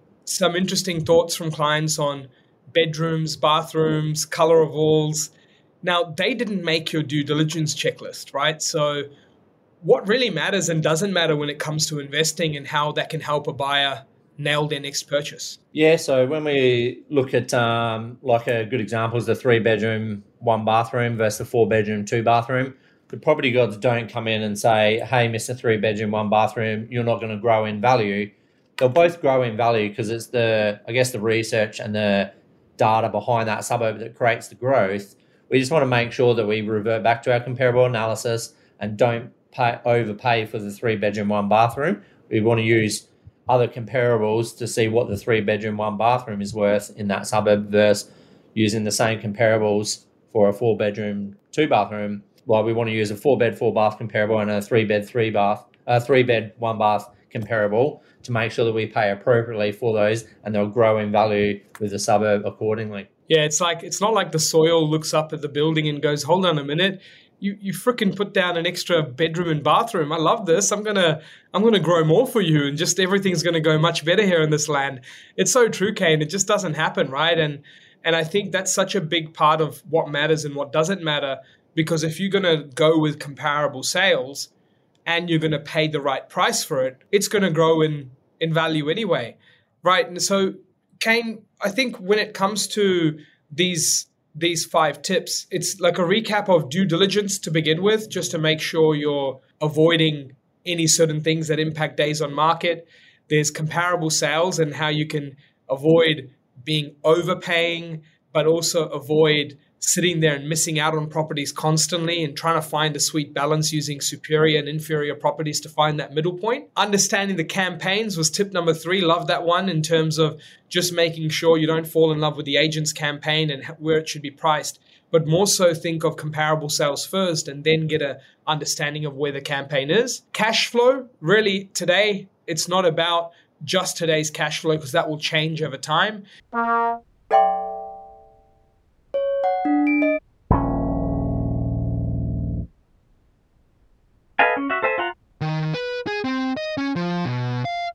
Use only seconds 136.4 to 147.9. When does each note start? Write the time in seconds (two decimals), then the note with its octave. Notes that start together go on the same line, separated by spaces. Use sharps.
136.54 A#3
137.31 A4 D5 E5 G5 C6 D6
139.14 C#5
139.44 F#5
139.65 D4
139.87 D7
140.02 D#5
140.50 D#1 A#1 C#4
144.39 A4 B4 D#5 F5 G#5
144.57 C#4
144.70 F#4 E5
144.82 A4 C5 E5 G#5
144.98 F4 F#5 A#5
145.41 D#3
145.74 B4
146.07 G#4
146.24 C4
146.57 D#5
146.78 C#4
146.96 F3
147.25 B2
147.65 F5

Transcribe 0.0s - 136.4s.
some interesting thoughts from clients on bedrooms, bathrooms, color of walls. Now, they didn't make your due diligence checklist, right? So, what really matters and doesn't matter when it comes to investing and how that can help a buyer nail their next purchase? Yeah, so when we look at um, like a good example is the three bedroom, one bathroom versus the four bedroom, two bathroom. The property gods don't come in and say, "Hey, Mister Three Bedroom, One Bathroom, you're not going to grow in value." They'll both grow in value because it's the, I guess, the research and the data behind that suburb that creates the growth. We just want to make sure that we revert back to our comparable analysis and don't pay, overpay for the three bedroom, one bathroom. We want to use other comparables to see what the three bedroom, one bathroom is worth in that suburb versus using the same comparables for a four bedroom, two bathroom. Well, we want to use a four bed, four bath comparable and a three bed, three bath, a three bed, one bath comparable to make sure that we pay appropriately for those and they'll grow in value with the suburb accordingly. Yeah, it's like it's not like the soil looks up at the building and goes, "Hold on a minute, you you freaking put down an extra bedroom and bathroom. I love this. I'm gonna I'm gonna grow more for you, and just everything's gonna go much better here in this land. It's so true, Kane. It just doesn't happen, right? And and I think that's such a big part of what matters and what doesn't matter. Because if you're gonna go with comparable sales, and you're gonna pay the right price for it, it's gonna grow in in value anyway, right? And so Kane, I think when it comes to these these five tips, it's like a recap of due diligence to begin with, just to make sure you're avoiding any certain things that impact days on market. There's comparable sales and how you can avoid being overpaying, but also avoid sitting there and missing out on properties constantly and trying to find a sweet balance using superior and inferior properties to find that middle point. Understanding the campaigns was tip number three. Love that one in terms of just making sure you don't fall in love with the agent's campaign and where it should be priced. But more so, think of comparable sales first and then get a understanding of where the campaign is. Cash flow, really, today, it's not about just today's cash flow because that will change over time.